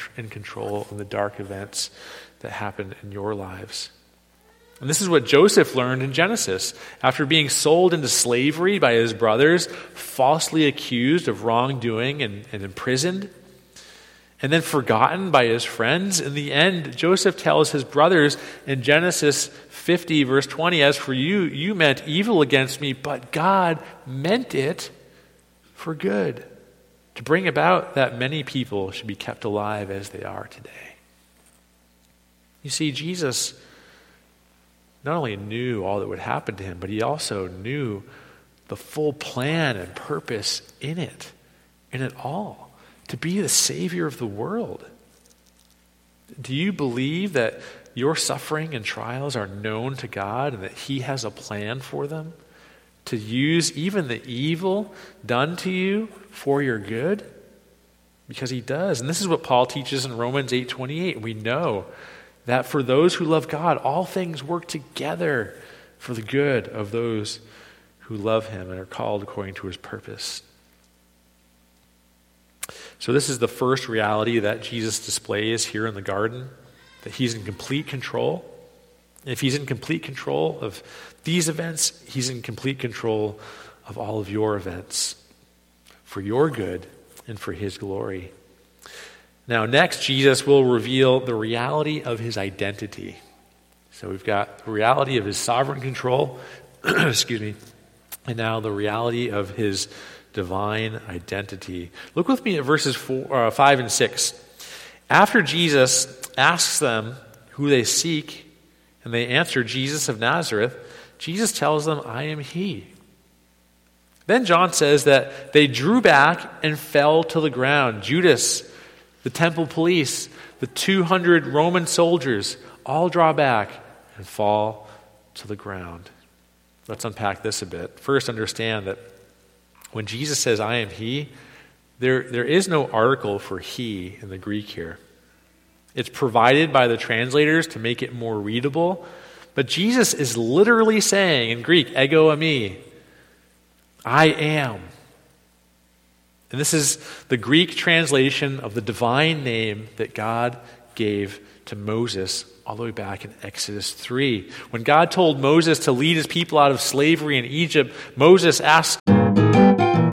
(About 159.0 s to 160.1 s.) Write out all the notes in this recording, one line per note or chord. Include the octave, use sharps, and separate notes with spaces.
G2 A#2 C#3
A2 D#3 D#4 G#4
G3 A3 B3 G5
F4 F#5 G5
A#2 E3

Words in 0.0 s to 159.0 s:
in control in the dark events that happen in your lives. And this is what Joseph learned in Genesis. After being sold into slavery by his brothers, falsely accused of wrongdoing and, and imprisoned, and then forgotten by his friends, in the end, Joseph tells his brothers in Genesis 50, verse 20, As for you, you meant evil against me, but God meant it for good, to bring about that many people should be kept alive as they are today. You see, Jesus not only knew all that would happen to him, but he also knew the full plan and purpose in it, in it all, to be the Savior of the world. Do you believe that your suffering and trials are known to God and that He has a plan for them? To use even the evil done to you for your good? Because He does. And this is what Paul teaches in Romans 8 28. We know that for those who love God, all things work together for the good of those who love Him and are called according to His purpose. So, this is the first reality that Jesus displays here in the garden that he's in complete control. If he's in complete control of these events, he's in complete control of all of your events for your good and for his glory. Now, next, Jesus will reveal the reality of his identity. So we've got the reality of his sovereign control, excuse me, and now the reality of his divine identity. Look with me at verses four, uh, 5 and 6. After Jesus asks them who they seek, and they answer Jesus of Nazareth, Jesus tells them, I am he. Then John says that they drew back and fell to the ground. Judas, the temple police, the 200 Roman soldiers all draw back and fall to the ground. Let's unpack this a bit. First, understand that when Jesus says, I am He, there, there is no article for He in the Greek here. It's provided by the translators to make it more readable. But Jesus is literally saying in Greek, ego eimi, I am. And this is the Greek translation of the divine name that God gave to Moses all the way back in Exodus 3. When God told Moses to lead his people out of slavery in Egypt, Moses asked